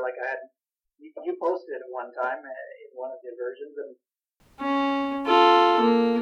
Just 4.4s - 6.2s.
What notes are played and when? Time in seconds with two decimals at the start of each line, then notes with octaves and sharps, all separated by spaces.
4.60 C#4
5.26 F4 A4
5.80 A#3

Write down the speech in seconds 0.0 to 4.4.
Like I had, you, posted it one time uh, in one of your versions, and